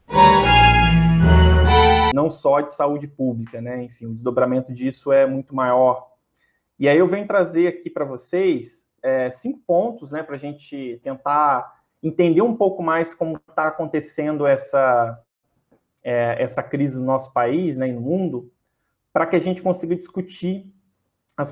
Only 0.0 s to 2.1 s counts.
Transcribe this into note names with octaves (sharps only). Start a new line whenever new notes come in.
D2 D#3 G3 B4 C#5 A#5
A#1 G#5 F6 C7
E3
D#2 A2 F#3 F#6
A4 F#5 G5 B5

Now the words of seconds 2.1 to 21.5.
não só de saúde pública, né? Enfim, o desdobramento disso é muito maior e aí eu venho trazer aqui para vocês é, cinco pontos, né, para a gente tentar entender um pouco mais como está acontecendo essa, é, essa crise no nosso país, né, e no mundo, para que a gente consiga discutir as